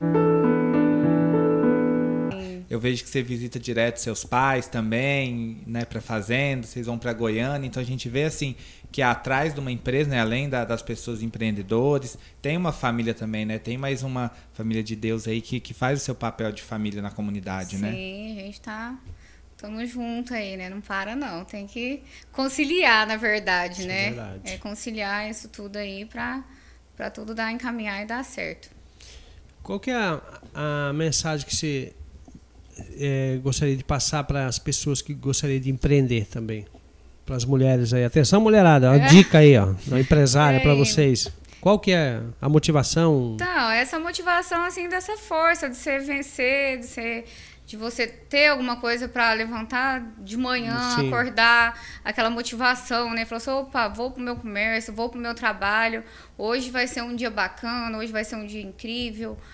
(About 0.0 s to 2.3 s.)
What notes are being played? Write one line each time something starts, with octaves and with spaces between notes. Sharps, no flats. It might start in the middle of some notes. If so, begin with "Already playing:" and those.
Already playing: E3 D4
A4
B3
D4
E3
A4
B3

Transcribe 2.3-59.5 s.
Sim. Eu vejo que você visita direto seus pais também, né? Pra fazenda, vocês vão pra Goiânia. Então a gente vê assim que atrás de uma empresa, né? Além da- das pessoas empreendedores, tem uma família também, né? Tem mais uma família de Deus aí que, que faz o seu papel de família na comunidade, Sim, né? a gente tá Tamo junto aí, né? Não para não. Tem que conciliar, na verdade, Isso é né? verdade. É conciliar isso tudo aí pra, pra tudo dar encaminhar e dar certo. Qual que é a, a mensagem que você é, gostaria de passar para as pessoas que gostariam de empreender também? Para as mulheres aí. Atenção, mulherada. Uma É. dica aí, ó. Uma empresária para Ei. vocês. Qual que é a motivação? Então, essa motivação, assim, dessa força de você vencer, de você de você ter alguma coisa para levantar de manhã, Sim. acordar, aquela motivação, né? Falar assim, opa, vou pro meu comércio, vou pro meu trabalho, hoje vai ser um dia bacana, hoje vai ser um dia incrível,